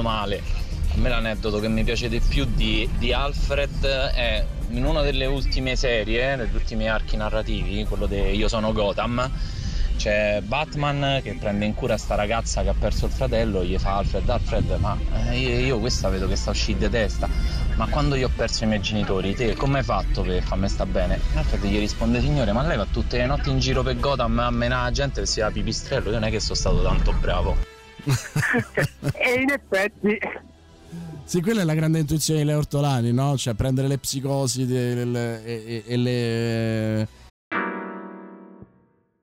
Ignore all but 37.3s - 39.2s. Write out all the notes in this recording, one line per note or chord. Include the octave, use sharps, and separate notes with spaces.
F#3 G3 A#3 B3 D4 E4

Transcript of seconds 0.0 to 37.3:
male. A me l'aneddoto che mi piace di più di, di Alfred è in una delle ultime serie, degli ultimi archi narrativi, quello di Io sono Gotham, c'è Batman che prende in cura sta ragazza che ha perso il fratello, gli fa Alfred, Alfred, ma eh, io, io questa vedo che sta uscendo di testa, ma quando io ho perso i miei genitori, te come hai fatto per farmi sta bene? Alfred gli risponde, signore, ma lei va tutte le notti in giro per Gotham a menare la gente che sia pipistrello, io non è che sono stato tanto bravo. e in effetti Sì, quella è la grande intuizione di Leo Ortolani, no? Cioè prendere le psicosi e le